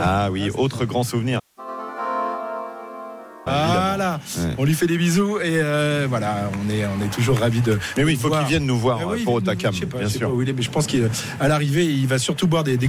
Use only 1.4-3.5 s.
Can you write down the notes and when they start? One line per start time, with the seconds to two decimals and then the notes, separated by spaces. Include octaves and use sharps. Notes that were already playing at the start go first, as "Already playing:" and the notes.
1.58 A3 C4 F4 G4
1.68 G4
1.78 A3 A4
1.87 D4 D5
1.97 A3 A#3 C4 F4 A#4
2.37 A3 C4 F4
2.77 A3 C4 F4
3.16 A#3 D#4 F#4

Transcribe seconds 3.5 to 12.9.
Voilà, Ouais. on lui fait des bisous et euh, voilà, on est, on est toujours ravis de. Mais oui, il faut qu'il vienne nous voir Ah oui, euh, pour Otakam, je sais pas, bien je sais sûr. pas où il est, mais je pense qu'à l'arrivée, il va surtout boire des, des